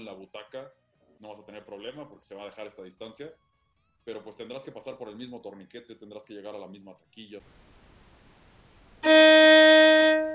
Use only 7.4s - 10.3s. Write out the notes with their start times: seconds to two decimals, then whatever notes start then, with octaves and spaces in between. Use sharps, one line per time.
9.06 D#4